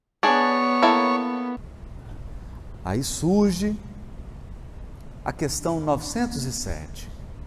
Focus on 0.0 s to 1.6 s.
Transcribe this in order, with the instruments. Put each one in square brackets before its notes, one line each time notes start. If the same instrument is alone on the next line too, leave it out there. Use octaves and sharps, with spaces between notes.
[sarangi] B3 [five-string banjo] D4 G#4 [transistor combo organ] C#5
[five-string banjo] A#3 E4 A4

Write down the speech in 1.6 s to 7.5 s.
Aí surge a questão 907.